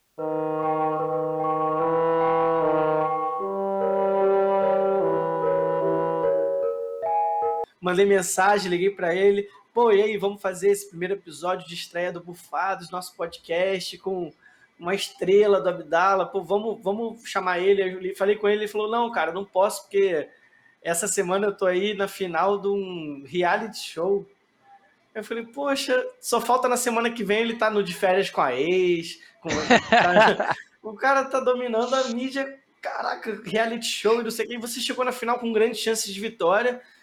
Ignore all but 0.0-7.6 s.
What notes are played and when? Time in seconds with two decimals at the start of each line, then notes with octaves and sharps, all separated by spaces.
0.19 D#3 B4
0.59 G5 C#6
1.00 D#3 B4
1.40 G5 C#6
1.80 E3 B4
2.21 G5 C#6
2.61 D#3 B4
3.01 G5 C#6
3.40 G3 G4
3.80 A#4 C#5
4.22 G4
4.61 A#4 C#5
5.01 E3 G4
5.42 A#4 C#5
5.82 E3 G4
6.23 A#4 C#5
6.63 A#4
7.02 E5 G#5
7.42 A#4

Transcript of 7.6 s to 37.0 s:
mandei mensagem, liguei para ele, pô, e aí, vamos fazer esse primeiro episódio de estreia do Bufados, nosso podcast, com uma estrela do Abdala, pô, vamos, vamos chamar ele. Eu falei com ele, ele falou, não, cara, não posso, porque essa semana eu tô aí na final de um reality show. Eu falei, poxa, só falta na semana que vem ele tá no de férias com a ex. Com... o cara tá dominando a mídia, caraca, reality show e não sei o que. Você chegou na final com grandes chances de vitória.